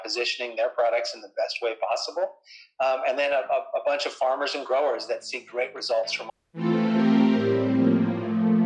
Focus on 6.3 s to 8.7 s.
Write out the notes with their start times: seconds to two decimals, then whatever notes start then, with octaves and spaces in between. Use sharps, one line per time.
6.53 E3 A3 C4 F4 A4
6.94 A3 C4 G4 A#4
7.34 A2 G3 C4
7.74 A2 F3 A#3
8.14 A#2 F3 A3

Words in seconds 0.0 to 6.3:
positioning their products in the best way possible, um, and then a, a, bunch of farmers and growers that see great results from